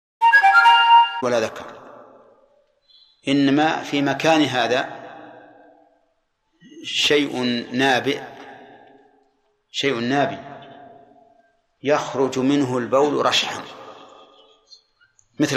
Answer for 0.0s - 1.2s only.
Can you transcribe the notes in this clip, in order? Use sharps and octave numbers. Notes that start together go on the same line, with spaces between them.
A#5
G#6
G5
F6
A#5